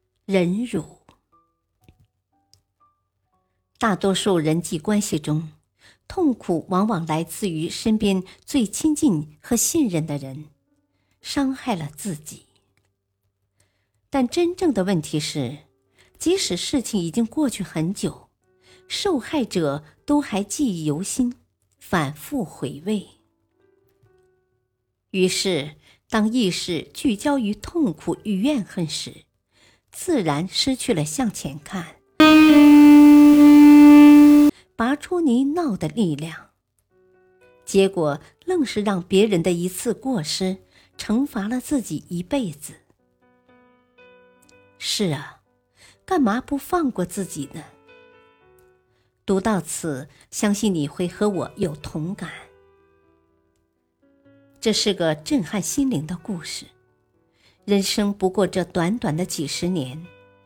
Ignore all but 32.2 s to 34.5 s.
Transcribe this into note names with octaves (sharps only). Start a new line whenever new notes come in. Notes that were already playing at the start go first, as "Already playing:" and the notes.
Already playing: D#4
D4
D4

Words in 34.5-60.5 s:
拔出泥淖的力量。结果，愣是让别人的一次过失惩罚了自己一辈子。是啊，干嘛不放过自己呢？读到此，相信你会和我有同感。这是个震撼心灵的故事。人生不过这短短的几十年，